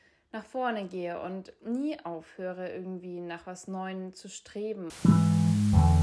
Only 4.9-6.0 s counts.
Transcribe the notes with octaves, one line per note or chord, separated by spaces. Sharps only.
G#2 E3
E2 D3